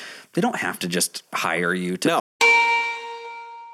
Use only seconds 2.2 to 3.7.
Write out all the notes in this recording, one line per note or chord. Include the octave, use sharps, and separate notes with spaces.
A#4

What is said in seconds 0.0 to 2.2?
They don't have to just hire you to No.